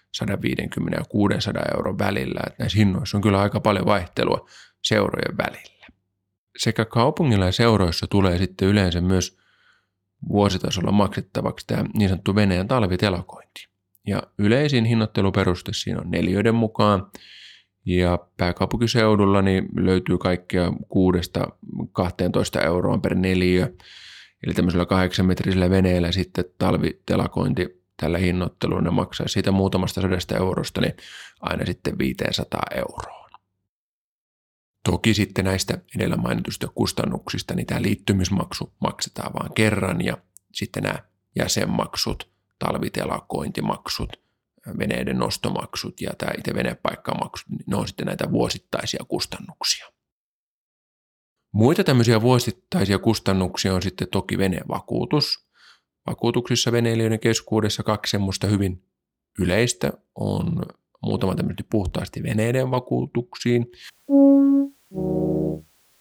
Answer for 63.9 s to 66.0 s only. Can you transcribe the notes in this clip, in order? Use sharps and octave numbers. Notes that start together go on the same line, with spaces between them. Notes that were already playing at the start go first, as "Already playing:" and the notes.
C#4
D#2 D#3 F#3